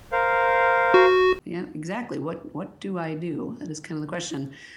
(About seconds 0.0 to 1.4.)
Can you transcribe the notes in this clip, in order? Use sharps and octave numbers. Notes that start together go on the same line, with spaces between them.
A#4 C5 F5
F#4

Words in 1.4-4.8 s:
Yeah, exactly. What what do I do? That is kind of the question,